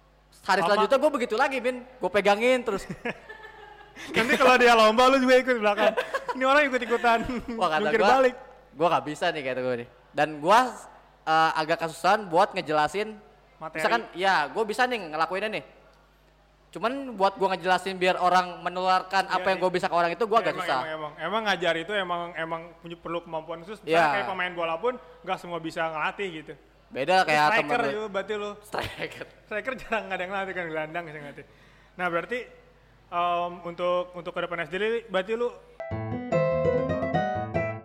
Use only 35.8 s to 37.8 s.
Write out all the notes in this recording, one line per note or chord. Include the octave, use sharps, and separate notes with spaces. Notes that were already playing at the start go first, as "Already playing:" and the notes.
Already playing: E5 G5
A2
B3
D#3 C5 E5
D#2
B4
C4 C5
A3 D#5
E5
G3 D#5 F#5
A2
A2 E5 G5